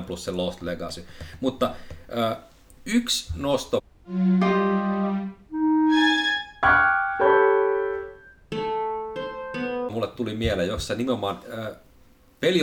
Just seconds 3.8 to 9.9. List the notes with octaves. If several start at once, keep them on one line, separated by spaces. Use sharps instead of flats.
F#3 F4
G3 F4 G4 D#5
D#4
G#5 G#6 A6
G5 C#6 D6 F6 F#6 G#6
G4 A4 C#5 B5 G6
A3
C5
B3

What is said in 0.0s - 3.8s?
plus se Lost Legacy. Mutta ö, yksi nosto